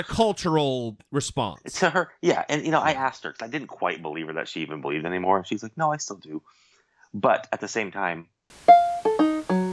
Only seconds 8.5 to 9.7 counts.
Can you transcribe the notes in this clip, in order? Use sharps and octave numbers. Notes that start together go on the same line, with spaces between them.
F5
A4
D#4
F#3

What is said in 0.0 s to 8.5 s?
cultural response. to her yeah and you know i asked her 'cause i didn't quite believe her that she even believed anymore she's like no i still do but at the same time